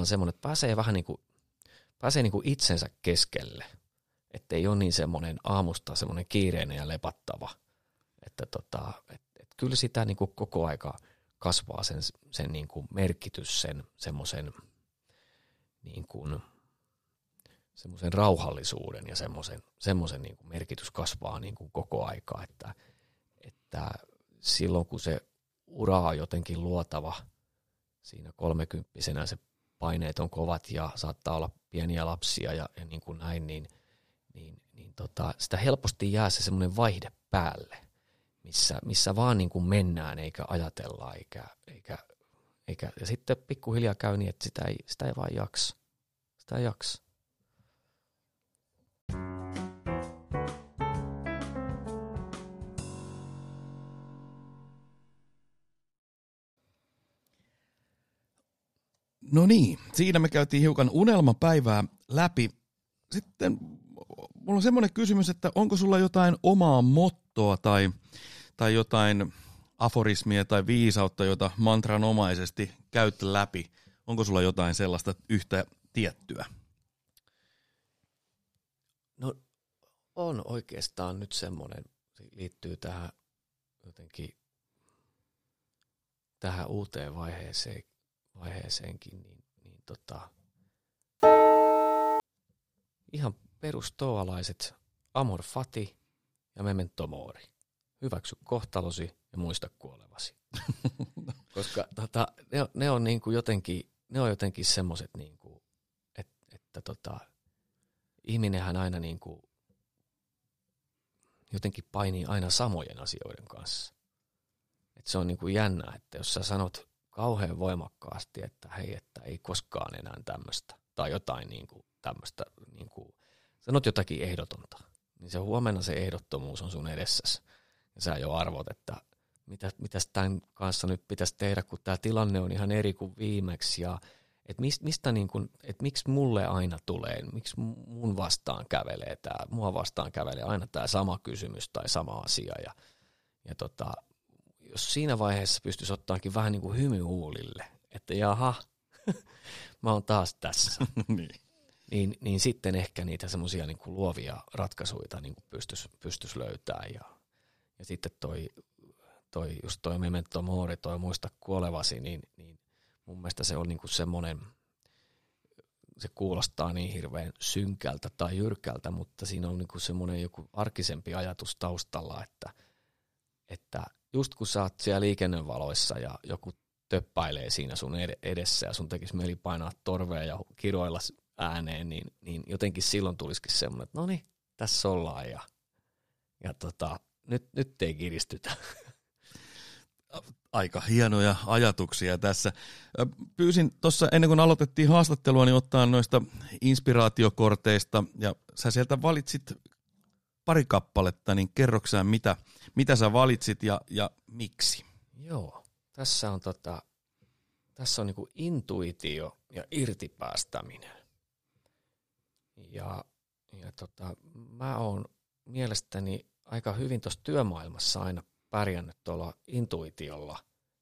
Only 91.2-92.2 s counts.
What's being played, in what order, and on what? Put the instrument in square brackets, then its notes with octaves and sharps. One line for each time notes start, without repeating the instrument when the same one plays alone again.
[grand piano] D#4 [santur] A4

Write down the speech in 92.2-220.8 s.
ihan perustoalaiset amor fati ja memento mori. Hyväksy kohtalosi ja muista kuolevasi. Koska tota, ne, ne, on niin kuin jotenkin, ne on jotenkin semmoiset, niin kuin, että, että tota, ihminenhän aina niin kuin jotenkin painii aina samojen asioiden kanssa. Et se on niin kuin jännä, että jos sä sanot kauhean voimakkaasti, että hei, että ei koskaan enää tämmöistä, tai jotain niin kuin tämmöistä, niin kuin, sanot jotakin ehdotonta, niin se huomenna se ehdottomuus on sun edessäsi. Ja sä jo arvot, että mitä, mitäs tämän kanssa nyt pitäisi tehdä, kun tämä tilanne on ihan eri kuin viimeksi, ja että mistä, mistä niin kuin, että miksi mulle aina tulee, miksi mun vastaan kävelee tämä, mua vastaan kävelee aina tämä sama kysymys tai sama asia, ja, ja tota, jos siinä vaiheessa pystyisi ottaakin vähän niin kuin hymy huulille, että jaha, mä oon taas tässä, niin. Niin, niin sitten ehkä niitä semmoisia niin luovia ratkaisuja niin pystyisi pystyis löytämään. Ja, ja sitten toi, toi, just toi memento mori, toi muista kuolevasi, niin, niin mun mielestä se on niin kuin semmoinen, se kuulostaa niin hirveän synkältä tai jyrkältä, mutta siinä on niin kuin semmoinen joku arkisempi ajatus taustalla, että, että just kun sä oot siellä liikennevaloissa ja joku töppäilee siinä sun edessä ja sun tekisi mieli painaa torvea ja kiroilla ääneen, niin, niin jotenkin silloin tulisikin semmoinen, että no niin, tässä ollaan ja, ja tota, nyt, nyt ei kiristytä. Aika hienoja ajatuksia tässä. Pyysin tuossa ennen kuin aloitettiin haastattelua, niin ottaa noista inspiraatiokorteista ja sä sieltä valitsit pari kappaletta, niin kerroksään mitä, mitä sä valitsit ja, ja miksi? Joo, tässä on, tota, tässä on niinku intuitio ja irtipäästäminen. Ja, ja tota, mä oon mielestäni aika hyvin tuossa työmaailmassa aina pärjännyt tuolla intuitiolla.